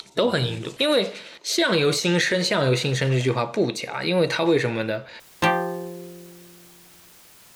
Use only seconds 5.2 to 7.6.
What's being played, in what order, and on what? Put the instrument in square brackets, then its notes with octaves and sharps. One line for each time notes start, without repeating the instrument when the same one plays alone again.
[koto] F3 G4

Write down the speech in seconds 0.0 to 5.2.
都很阴毒，因为相由心生，相由心生这句话不假，因为他为什么呢？